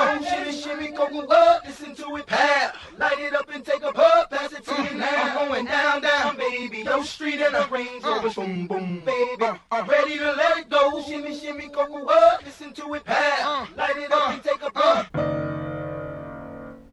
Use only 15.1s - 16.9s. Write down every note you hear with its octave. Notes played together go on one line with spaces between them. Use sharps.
F#1 D#3 D5 D#5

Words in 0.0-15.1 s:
Uh, uh. Shimmy, shimmy, cocoa up. Listen to it pad. Light it up and take a puff. Pass it to me now. I'm going down, down, baby. Yo street in a range. Boom, boom, baby. Ready to let it go. Shimmy, shimmy, cocoa up. Listen to it pad. Light it up and take a puff.